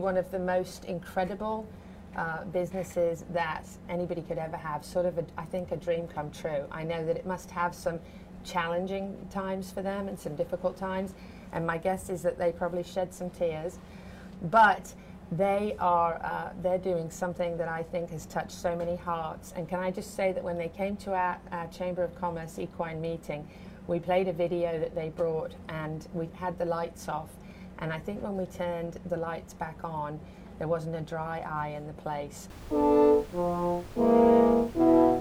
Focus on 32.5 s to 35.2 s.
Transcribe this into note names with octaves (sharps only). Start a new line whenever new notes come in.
B3 D4 A4
F3
E3 G#3 A#3
B2 E4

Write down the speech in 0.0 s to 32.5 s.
one of the most incredible uh, businesses that anybody could ever have. Sort of, a, I think, a dream come true. I know that it must have some challenging times for them and some difficult times, and my guess is that they probably shed some tears. But they are uh, they're doing something that I think has touched so many hearts. And can I just say that when they came to our, our Chamber of Commerce equine meeting, we played a video that they brought, and we had the lights off. And I think when we turned the lights back on, there wasn't a dry eye in the place.